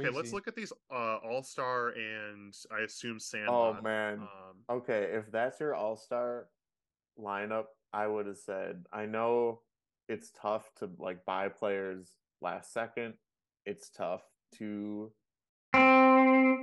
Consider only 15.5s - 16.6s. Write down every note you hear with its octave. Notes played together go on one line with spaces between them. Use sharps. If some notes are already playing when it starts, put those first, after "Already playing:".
C4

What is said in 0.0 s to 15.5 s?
okay, let's look at these uh All-Star and I assume Oh man. Um Okay, if that's your All Star lineup, I would have said, I know it's tough to like buy players last second. It's tough to